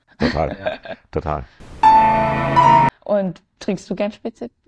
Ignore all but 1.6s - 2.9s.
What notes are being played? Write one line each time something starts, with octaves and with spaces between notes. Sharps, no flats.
E2 C#3 E3 A3 A5
B5
A#5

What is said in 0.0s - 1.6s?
Total, total.